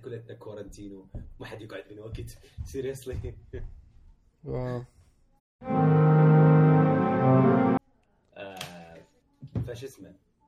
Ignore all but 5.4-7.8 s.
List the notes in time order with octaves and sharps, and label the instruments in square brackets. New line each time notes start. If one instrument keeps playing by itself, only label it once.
[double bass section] A2 F#3 A3 C4 [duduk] D#3
[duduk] C3
A#3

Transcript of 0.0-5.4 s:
كلنا quarantine وما حد يقعد من وقت. seriously wow.